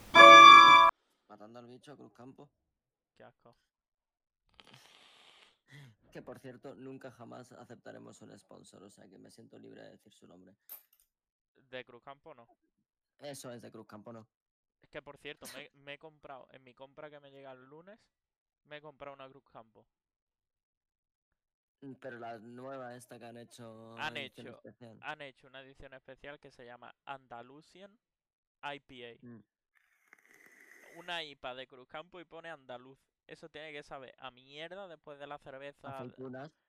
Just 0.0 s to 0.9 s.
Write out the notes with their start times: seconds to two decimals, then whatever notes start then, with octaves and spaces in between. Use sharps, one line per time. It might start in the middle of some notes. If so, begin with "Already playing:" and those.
0.15 E4 C#5 D6